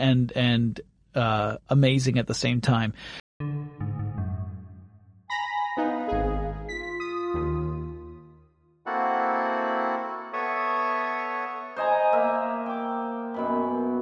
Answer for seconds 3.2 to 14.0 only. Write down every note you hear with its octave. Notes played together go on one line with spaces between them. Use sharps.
D3
G#2
G#2
F#2
G#5 A#5 B5 A#6
B3 D#4 F5
G#1 G#4
F4 B6
D#6
D#2
A#3 C4 E4 F#4 A4 F#5
B3 A4 C#5 E5 C#6 D#6
C5 D#5 G#5 A#5
A#3 E5
G5 D6
F#2 B2 B5